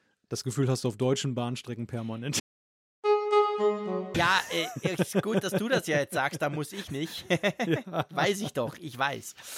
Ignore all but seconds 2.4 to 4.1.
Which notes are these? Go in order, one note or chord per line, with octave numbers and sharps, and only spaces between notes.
G#4
G#4
G#3
F#3